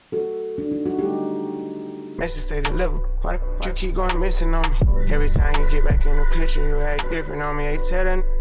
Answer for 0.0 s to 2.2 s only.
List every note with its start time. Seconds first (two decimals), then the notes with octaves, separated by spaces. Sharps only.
0.12 F#4 A4
0.58 D4
0.72 D#4
0.86 F#4
0.98 D3 A3 D#4 G4